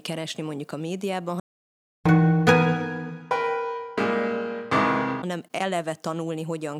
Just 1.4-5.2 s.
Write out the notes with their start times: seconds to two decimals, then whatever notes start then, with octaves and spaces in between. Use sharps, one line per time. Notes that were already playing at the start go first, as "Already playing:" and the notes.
2.05 D#3 E3 F#4
2.47 B3 A#4 G#5
3.31 A#4 B4 G5
3.97 A#2 G3 G#3 A#3
4.71 C2 F2 D#3 E3 G#3 D6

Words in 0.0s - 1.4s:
keresni mondjuk a médiában,